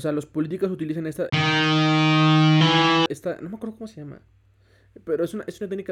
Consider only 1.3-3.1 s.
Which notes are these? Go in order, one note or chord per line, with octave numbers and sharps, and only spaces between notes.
D#3
E3